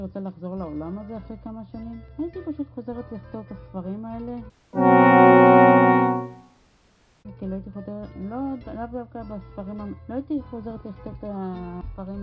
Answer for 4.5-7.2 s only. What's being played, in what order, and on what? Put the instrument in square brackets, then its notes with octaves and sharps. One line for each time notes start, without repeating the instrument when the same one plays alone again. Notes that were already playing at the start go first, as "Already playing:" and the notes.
[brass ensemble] B2 F#3 C4 C#4 F#4 A#4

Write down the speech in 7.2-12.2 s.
כי לא הייתי חוזרת, לא, לאו דווקא בספרים, לא הייתי חוזרת לכתוב את הספרים